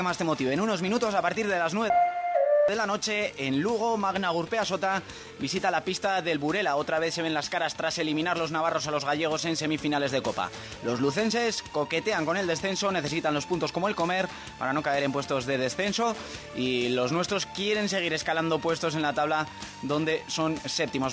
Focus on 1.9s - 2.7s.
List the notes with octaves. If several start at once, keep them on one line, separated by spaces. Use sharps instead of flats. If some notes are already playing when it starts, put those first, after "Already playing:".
Already playing: F5
C#5
D5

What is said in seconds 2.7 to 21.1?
de la noche, en Lugo, Magna Gurpea Sota visita la pista del Burela. Otra vez se ven las caras tras eliminar los navarros a los gallegos en semifinales de Copa. Los lucenses coquetean con el descenso, necesitan los puntos como el comer para no caer en puestos de descenso y los nuestros quieren seguir escalando puestos en la tabla donde son séptimos.